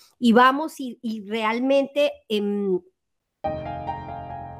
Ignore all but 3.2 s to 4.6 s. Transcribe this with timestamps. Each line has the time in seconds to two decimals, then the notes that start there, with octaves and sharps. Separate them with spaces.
3.44 F1 D#2 D#3 D#5 G5
3.65 F5 G#5
3.87 G5 A#5
4.08 F5 G#5
4.29 F5 G#5